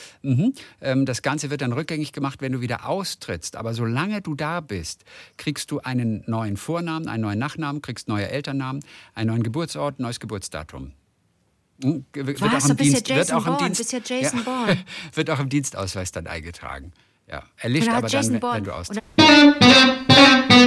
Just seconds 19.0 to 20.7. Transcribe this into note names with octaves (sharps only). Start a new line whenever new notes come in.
D#4
D4
B3
C4
C4
C#4
C4
B3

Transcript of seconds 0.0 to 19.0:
Mhm. Ähm, Das Ganze wird dann rückgängig gemacht, wenn du wieder austrittst. Aber solange du da bist, kriegst du einen neuen Vornamen, einen neuen Nachnamen, kriegst neue Elternnamen, einen neuen Geburtsort, neues Geburtsdatum. Hm, Wird Was? auch Du im bist ja Dienst, wird Jason auch im Dienst, bist ja Jason Bourne. wird auch im Dienstausweis dann eingetragen. Ja, erlischt Und dann aber dann, Jason wenn- Bourne. wenn du und austrittst.